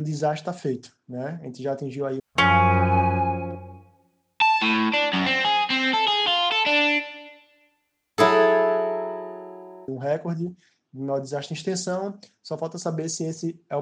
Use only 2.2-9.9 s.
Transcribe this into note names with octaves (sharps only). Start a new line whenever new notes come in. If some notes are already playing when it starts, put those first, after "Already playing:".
F#2 F3 C#4 G#5
A5
A2
D4
F#2
C4
G#4
C4
A4
G#4
F4
A4
D4
F#3 E4 G#4 A4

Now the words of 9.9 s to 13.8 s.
um recorde de maior desastre em extensão, só falta saber se esse é o